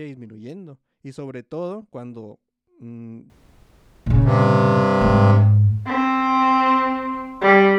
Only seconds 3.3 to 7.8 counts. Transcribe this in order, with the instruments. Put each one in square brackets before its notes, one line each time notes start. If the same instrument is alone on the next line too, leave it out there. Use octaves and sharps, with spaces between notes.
[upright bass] A#2 C#3
[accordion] G2 C3
[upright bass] G#2
[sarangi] C4
G3